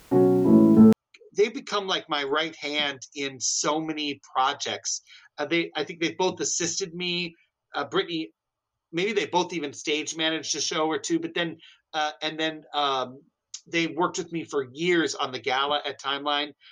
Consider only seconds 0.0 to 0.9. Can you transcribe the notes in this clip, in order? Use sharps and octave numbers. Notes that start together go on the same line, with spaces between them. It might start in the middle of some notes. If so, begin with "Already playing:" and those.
B2 F#3 C#4 F#4
A2 E3 G#3 C#4 E4
A2 A4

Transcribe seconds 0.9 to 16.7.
they've become like my right hand in so many projects. Uh, they, I think they've both assisted me. Uh, Brittany, maybe they both even stage managed a show or two, but then uh, and then um, they worked with me for years on the gala at Timeline.